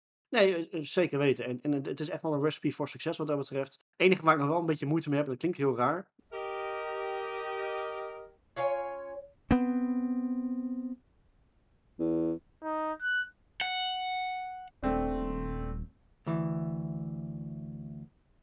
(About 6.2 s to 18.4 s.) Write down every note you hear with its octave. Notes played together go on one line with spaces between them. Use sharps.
G4 A#4 D#5
C#4 F4 C#5 G#5
B3 C4
E2
D#4
F#6
F#5
D#1 A3 C4 D4
D2 E3